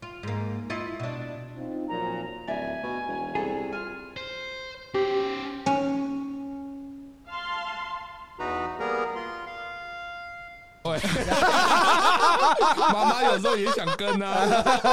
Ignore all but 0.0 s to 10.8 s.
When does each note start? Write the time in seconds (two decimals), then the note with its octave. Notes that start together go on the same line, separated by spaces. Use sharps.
0.02 F4
0.23 G#2 A#3
0.70 E4 F4 D#5
1.00 B2 D4
1.56 C4 D#4 F4
1.89 A#2 F3 F#3 A#5
2.47 D1 D5 E5 G#5
2.83 B2
3.08 E1
3.35 C2 G#4 A4
3.72 F4 G#5 F6
4.17 C5
4.94 C#4 G4 C5
5.66 C#4
7.29 F5 A5 C6
8.39 E2 E3 D#4 F#4 B4 A#5
8.80 G3 A#3 B3 G#4 A#4 A#5
9.15 F4 C6
9.46 F5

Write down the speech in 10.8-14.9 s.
对，妈妈有时候也想跟啊。